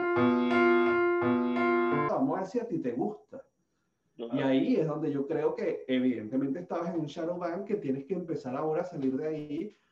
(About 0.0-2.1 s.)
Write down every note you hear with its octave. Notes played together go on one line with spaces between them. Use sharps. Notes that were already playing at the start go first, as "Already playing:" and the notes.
Already playing: F4
B2
F4
F4
B2
F4
D3